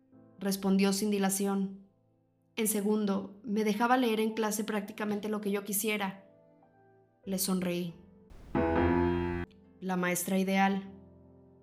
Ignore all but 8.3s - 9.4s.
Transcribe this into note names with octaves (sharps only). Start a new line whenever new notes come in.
E2 E3
F2 F3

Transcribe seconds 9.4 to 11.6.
La maestra ideal.